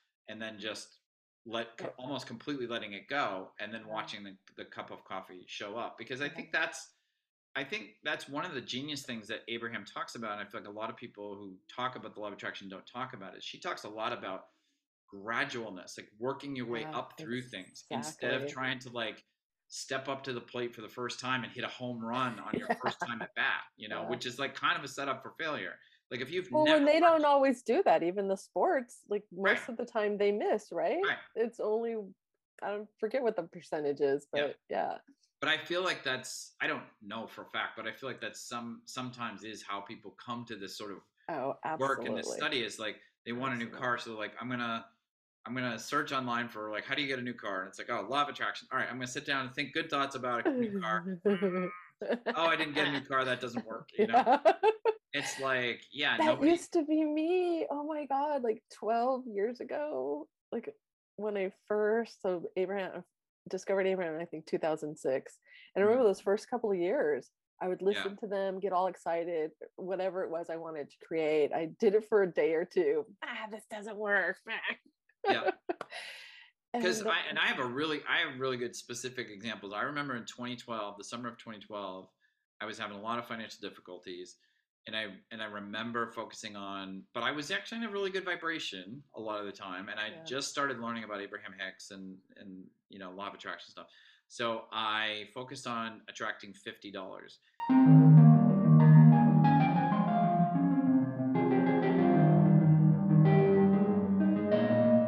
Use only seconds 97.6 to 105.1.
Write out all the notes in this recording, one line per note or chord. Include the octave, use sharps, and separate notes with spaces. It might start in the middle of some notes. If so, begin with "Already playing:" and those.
Already playing: A#5
C4
D#3
D#3
A#3
G2
A#3
D#3
D#3 A#5
A#3
G2 G#5
D#3
C#4 G#5
F3 G5
F3 G#5
G#3 C6
G#3 F5
F3
F3
C#4
C4
C3
C3
C3
F3 G#4
C4 G4
F3 G#4
C4 G4
G2 F4
D#3
G2
D#3
D#3
G2
G2
D#3
G2 G4
G2
G2
G#3
G2
G2
D#4
G#3
A#2 D#5
A#2
A#2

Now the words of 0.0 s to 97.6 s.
And then just let almost completely letting it go and then mm-hmm. watching the, the cup of coffee show up. Because i mm-hmm. think that's i think that's one of the genius things that abraham talks about and i feel like a lot of people who talk about the law of attraction don't talk about it. She talks a lot about gradualness like working your way Yeah, up through things instead of trying to like step up to the plate for the first time and hit a home run on your Yeah. first time at bat you know Yeah. which is like kind of a setup for failure like if you've Well, and they don't always do that. Even the sports, like most Right. of the time, they miss. Right? Right. It's only I don't forget what the percentage is, Yeah. but yeah, but i feel like that's i don't know for a fact but i feel like that's some sometimes is how people come to this sort of oh, work and this study is like they want a new car so they're like i'm gonna i'm gonna search online for like how do you get a new car and it's like oh law of attraction all right i'm gonna sit down and think good thoughts about a new car oh i didn't get a new car that doesn't work you know Yeah. it's like yeah that nobody used to be me. Oh my god, like 12 years ago. Like when I first so Abraham discovered Abraham, I think 2006. And I remember those first couple of years, I would listen to them, get all excited, whatever it was I wanted to create. I did it for a day or two. Ah, this doesn't work. yeah because And, I and I have a really I have really good specific examples. I remember in 2012, the summer of 2012, I was having a lot of financial difficulties, and I and I remember focusing on, but I was actually in a really good vibration a lot of the time, and I Yeah. just started learning about Abraham Hicks and and you know law of attraction stuff. So I focused on attracting fifty dollars,